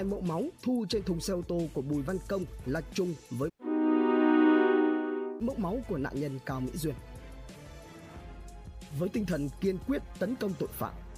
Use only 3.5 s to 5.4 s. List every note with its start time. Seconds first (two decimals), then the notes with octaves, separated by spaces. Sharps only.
3.64 B3 D#4 F#4 G4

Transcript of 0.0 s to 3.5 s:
mẫu máu thu trên thùng xe ô tô của Bùi Văn Công là chung với